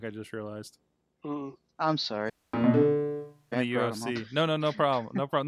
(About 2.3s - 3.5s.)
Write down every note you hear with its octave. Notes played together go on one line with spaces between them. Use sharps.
A#2
B2
D3